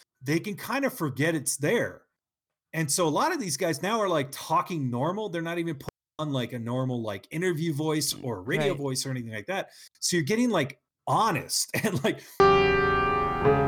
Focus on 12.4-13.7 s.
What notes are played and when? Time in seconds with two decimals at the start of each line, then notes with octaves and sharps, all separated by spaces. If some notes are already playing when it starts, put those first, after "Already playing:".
Already playing: E2 C#3 F#3 G4
13.41 E1 C#3